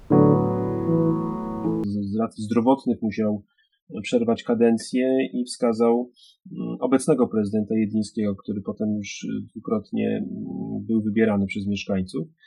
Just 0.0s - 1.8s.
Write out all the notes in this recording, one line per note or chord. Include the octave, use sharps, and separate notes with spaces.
A2 D3 F#3 B3
E3
E3 A3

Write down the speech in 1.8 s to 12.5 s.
z racji zdrowotnych musiał przerwać kadencję i wskazał mm, obecnego prezydenta Jedlińskiego, który potem już dwukrotnie mm, był wybierany przez mieszkańców.